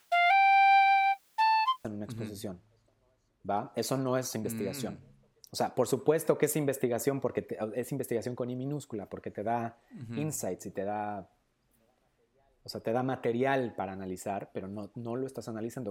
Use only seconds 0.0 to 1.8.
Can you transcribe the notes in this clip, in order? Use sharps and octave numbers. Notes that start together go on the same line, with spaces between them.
F5
G5
A5
C6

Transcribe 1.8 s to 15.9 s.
en una exposición. ¿Va? Eso no es investigación. Mm. O sea, por supuesto que es investigación porque es investigación con I minúscula, porque te da insights y te da, o sea, te da material para analizar, pero no, no lo estás analizando,